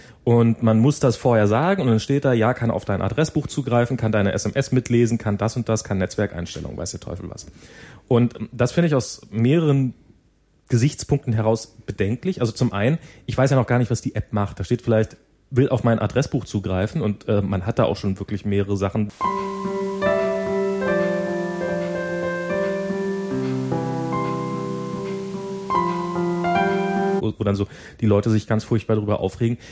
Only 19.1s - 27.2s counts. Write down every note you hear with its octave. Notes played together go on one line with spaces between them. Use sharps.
C6
G3 B5
G3
D5
G3 E5
G3
C5
F3 D5
F3
C5
F3 D5
C5
F3
C5
G3 D5
G3
C3
E3
G3 C6
G3
G3
G3
C6
F3 B5
F3
F5
G3 G5
G3